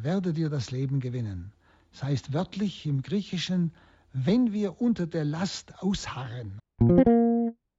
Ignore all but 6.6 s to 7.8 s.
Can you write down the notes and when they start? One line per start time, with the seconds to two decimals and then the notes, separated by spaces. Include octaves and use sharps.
6.81 A#2
6.89 F3
6.98 C4
7.06 A#3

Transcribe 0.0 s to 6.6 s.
werdet ihr das Leben gewinnen. Das heißt wörtlich im Griechischen, wenn wir unter der Last ausharren.